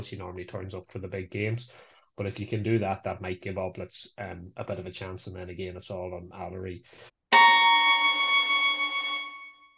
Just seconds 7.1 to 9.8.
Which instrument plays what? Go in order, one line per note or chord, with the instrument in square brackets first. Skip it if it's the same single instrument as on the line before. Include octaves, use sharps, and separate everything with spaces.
[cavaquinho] A#5 [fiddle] C#6